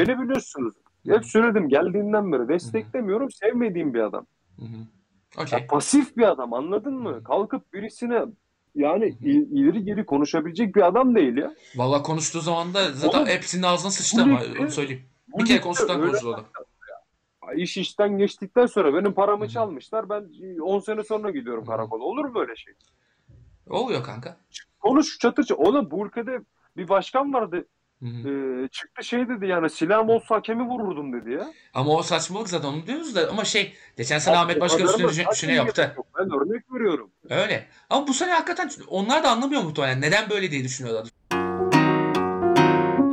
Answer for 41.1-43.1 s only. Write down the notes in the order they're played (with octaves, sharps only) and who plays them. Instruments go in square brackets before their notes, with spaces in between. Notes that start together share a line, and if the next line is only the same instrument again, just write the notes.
[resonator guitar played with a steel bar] F#2 [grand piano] F4
[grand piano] F#4
[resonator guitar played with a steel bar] D#3 F#3 C4 D#4
[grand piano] F#4
[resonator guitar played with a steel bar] F#2 [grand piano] F#4
[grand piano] F4
[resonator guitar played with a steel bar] D#3 F#3 C4 D#4
[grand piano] C#4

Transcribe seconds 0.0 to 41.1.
Beni biliyorsunuz. Hep söyledim geldiğinden beri desteklemiyorum. Sevmediğim bir adam. Hı hı. Ya pasif bir adam anladın mı? Kalkıp birisine yani il- ileri geri konuşabilecek bir adam değil ya. Vallahi konuştuğu zaman da zaten Oğlum, hepsinin ağzına sıçtı ama onu söyleyeyim. Bir kere konuştuktan konuştu o da. İş işten geçtikten sonra benim paramı Hı. çalmışlar. Ben 10 sene sonra gidiyorum karakola. Olur mu öyle şey? Oluyor kanka. Konuş çatır çatır. Oğlum bu ülkede bir başkan vardı. Hı hı. Ee, çıktı şey dedi yani silahım olsa hakemi vururdum dedi ya. Ama o saçmalık zaten onu diyoruz da ama şey geçen sene Ahmet Başkan üstüne düşeni yaptı. yok. Ben örnek veriyorum. Öyle. Ama bu sene hakikaten onlar da anlamıyor muhtemelen. Neden böyle diye düşünüyorlardı.